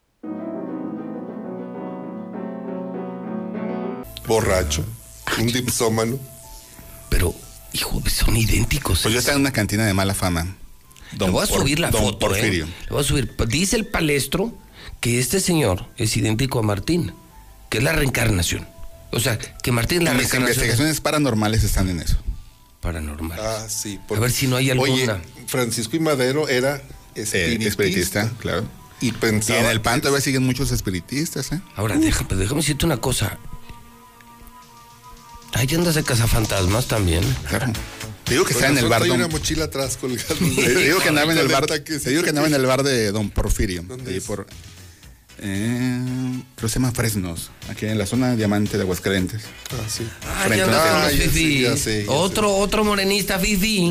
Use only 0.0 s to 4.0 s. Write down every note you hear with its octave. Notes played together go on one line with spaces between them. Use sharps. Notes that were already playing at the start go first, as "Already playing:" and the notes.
A2 F#3 B3 D#4
C4 E4
C3 D#3 F#3 C4
B3 D#4
A2 E3 B3 D#4
A3 C4
B2 F#3 B3
A3 C4
B2 F#3 B3
B3
C3 D#3 F#3 B3
A2 F#3
C3 F#3 A3 C4
C3 F#3
C3 F#3 B3
A2 F#3
B2 F#3 A3
B3
C3